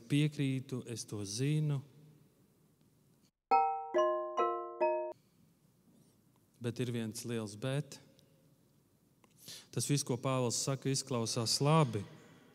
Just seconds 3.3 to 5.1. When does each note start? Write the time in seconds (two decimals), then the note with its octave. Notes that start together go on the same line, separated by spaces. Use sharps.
3.51 A#4 G5 A#5
3.94 F4 D#5 C6
4.37 F4 A#4 F5 C6
4.81 F4 D#5 A#5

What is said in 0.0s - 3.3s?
piekrītu, es to zinu.